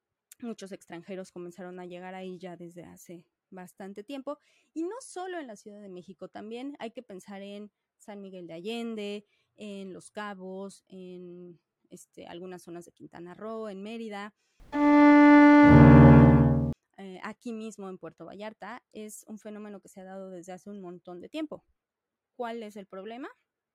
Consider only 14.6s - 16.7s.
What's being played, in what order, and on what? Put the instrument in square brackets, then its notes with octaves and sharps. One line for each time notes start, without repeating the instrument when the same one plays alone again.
[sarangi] D4
[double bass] D#2 C#3